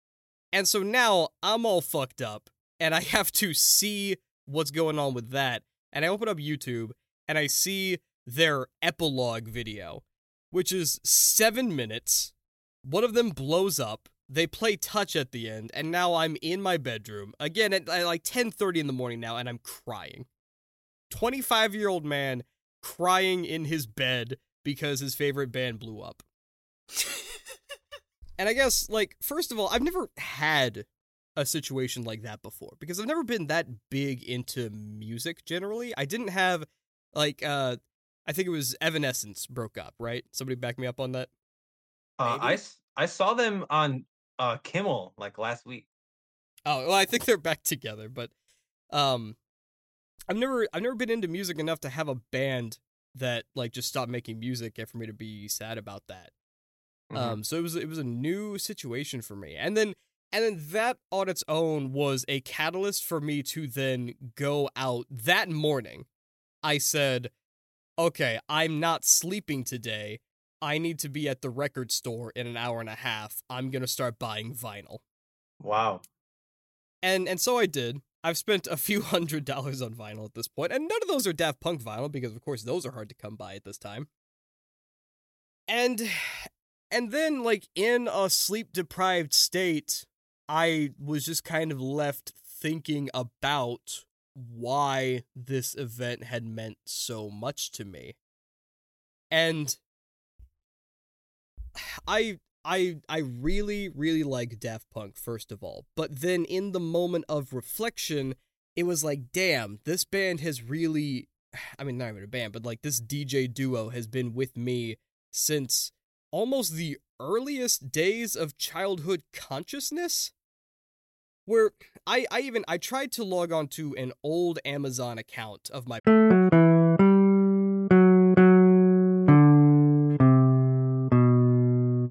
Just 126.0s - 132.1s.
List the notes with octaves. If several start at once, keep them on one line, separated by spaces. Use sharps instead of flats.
A3
F#3
E3
G3
F#3
F#3
D3
C3
B2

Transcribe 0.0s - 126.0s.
And so now I'm all fucked up and I have to see what's going on with that. And I open up YouTube and I see their epilogue video, which is seven minutes. One of them blows up. They play touch at the end, and now I'm in my bedroom again at at like 10:30 in the morning now, and I'm crying. 25 year old man crying in his bed because his favorite band blew up. and I guess, like, first of all, I've never had a situation like that before because I've never been that big into music generally. I didn't have like uh I think it was Evanescence broke up, right? Somebody back me up on that. Uh? I, I saw them on uh, Kimmel like last week. Oh, well, I think they're back together, but um I've never I've never been into music enough to have a band that like just stopped making music and for me to be sad about that. Mhm. Um, so it was it was a new situation for me, and then and then that on its own was a catalyst for me to then go out that morning. I said, "Okay, I'm not sleeping today. I need to be at the record store in an hour and a half. I'm gonna start buying vinyl." wow. And and so I did. I've spent a few hundred dollars on vinyl at this point, and none of those are Daft Punk vinyl because of course those are hard to come by at this time. And and then like in a sleep deprived state, I was just kind of left thinking about why this event had meant so much to me. And I I I really really like Daft Punk first of all, but then in the moment of reflection, it was like, damn, this band has really I mean not even a band, but like this DJ duo has been with me since almost the earliest days of childhood consciousness where I, I even I tried to log on to an old Amazon account of my